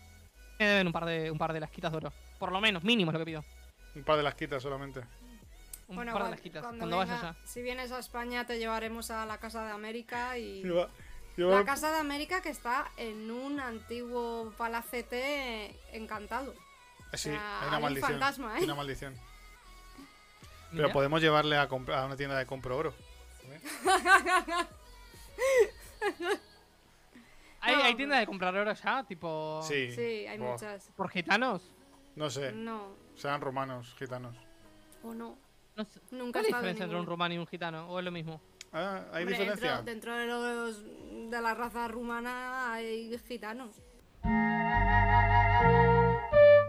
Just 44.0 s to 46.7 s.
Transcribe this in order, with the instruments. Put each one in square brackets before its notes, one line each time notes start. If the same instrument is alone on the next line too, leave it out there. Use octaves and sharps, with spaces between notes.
[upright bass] E3 A3 [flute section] G#4 F5 A#5
[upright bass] F#1 G2
[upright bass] B1 F3 [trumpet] A#4
[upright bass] G#2 [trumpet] D5